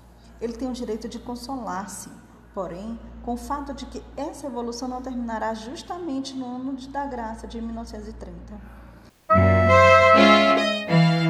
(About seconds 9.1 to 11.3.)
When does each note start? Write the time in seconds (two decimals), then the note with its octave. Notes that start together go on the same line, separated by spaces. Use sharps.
9.30 F#2 A#2 E5
9.69 C5
10.13 G#3 C#4 F4
10.58 D#5
10.89 E3 F5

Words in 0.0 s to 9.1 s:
Ele tem o direito de consolar-se, porém, com o fato de que essa evolução não terminará justamente no ano da graça de 1930.